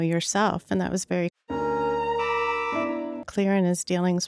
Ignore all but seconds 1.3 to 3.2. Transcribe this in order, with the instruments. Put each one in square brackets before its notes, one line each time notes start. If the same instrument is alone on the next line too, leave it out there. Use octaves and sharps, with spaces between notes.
[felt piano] D2 [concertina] C#4 [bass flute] A#4 [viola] A#5
[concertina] B5 D6 E6
[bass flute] B3 [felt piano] D4 E4